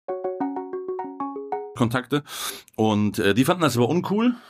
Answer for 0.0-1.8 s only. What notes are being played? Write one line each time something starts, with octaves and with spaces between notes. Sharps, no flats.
F#4 C#5 F#5
F#4 C#5 F#5
C#4 F#5 A#5
F#4 F#5 A#5
F#4
F#4
F#5 A#5
C#4
C#4 G#5 C#6
G#4
G#4 F#5 A#5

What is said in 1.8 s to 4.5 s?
Kontakte und äh, die fanden das aber uncool.